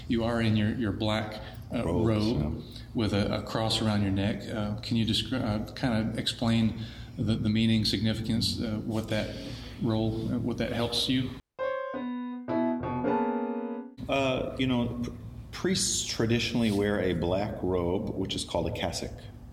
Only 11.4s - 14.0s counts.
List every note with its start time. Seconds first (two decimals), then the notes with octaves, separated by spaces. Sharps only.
11.59 C5 C#5
11.94 B3
12.48 B2 B3 E4
12.80 F1 B2
13.04 A#3 B3 C#4 G#4 B4 A5